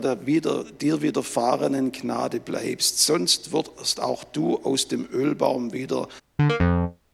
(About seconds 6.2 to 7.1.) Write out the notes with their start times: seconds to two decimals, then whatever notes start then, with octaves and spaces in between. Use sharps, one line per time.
6.39 D3
6.50 A#3
6.60 F2